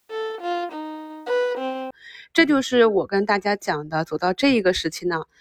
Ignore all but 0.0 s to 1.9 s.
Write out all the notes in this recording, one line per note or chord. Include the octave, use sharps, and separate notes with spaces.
A4
F4
D#4
B4
C4